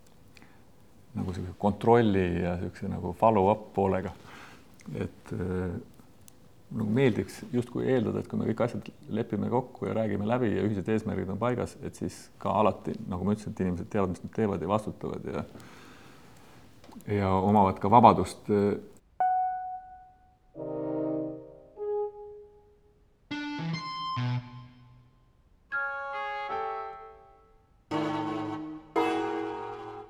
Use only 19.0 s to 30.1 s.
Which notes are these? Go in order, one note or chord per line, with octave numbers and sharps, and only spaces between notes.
F#5
C3 D#3 D#4 A#4 D5 D#5
G#4
D4
E3
C6
B2
C#5 G#5 F6 G#6
G#4 C#6
G4 A4 E5 G5
G#2 D#3
A2 E4 F#4 G#4 A#4 F#5 A#5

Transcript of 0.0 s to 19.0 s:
nagu sellise kontrolli ja niisuguse nagu follow-up poolega. et äh, nagu meeldiks justkui eeldada, et kui me kõik asjad lepime kokku ja räägime läbi ja ühised eesmärgid on paigas, et siis ka alati, nagu ma ütlesin, et inimesed teavad, mis nad teevad ja vastutavad ja ja omavad ka vabadust äh,